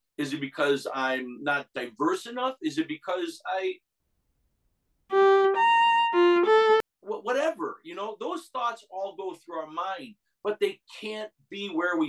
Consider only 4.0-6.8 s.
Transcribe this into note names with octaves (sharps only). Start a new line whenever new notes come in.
G4
A#5
F4
A4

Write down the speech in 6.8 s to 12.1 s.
whatever? You know, those thoughts all go through our mind, but they can't be where we